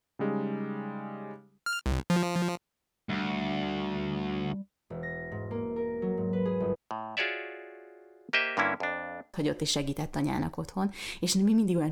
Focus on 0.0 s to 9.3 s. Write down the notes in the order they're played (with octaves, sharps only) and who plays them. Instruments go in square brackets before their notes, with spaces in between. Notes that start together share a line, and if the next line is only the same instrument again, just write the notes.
[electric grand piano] C#3 G3 G#3 C#4 D#4
[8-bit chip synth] F6
C2
F3
[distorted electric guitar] D2 [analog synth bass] G3
[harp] E1
A#6
G#2
A#3
A#4
F#3
G#2
B4
G#4
G1
[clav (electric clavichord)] A2
F4 F#4 G#4 C#5 D5 E5
A#3 G4 C5 D#5 E5
G2 D3 A#3 C#4 E4
F2 D4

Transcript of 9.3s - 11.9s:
hagyott és segített anyának otthon, és mi mindig olyan